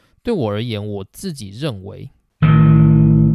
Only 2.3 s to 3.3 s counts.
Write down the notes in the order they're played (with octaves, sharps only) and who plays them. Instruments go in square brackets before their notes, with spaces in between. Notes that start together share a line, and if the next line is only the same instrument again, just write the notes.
[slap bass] A1 D#3 E3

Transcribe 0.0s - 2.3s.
对我而言，我自己认为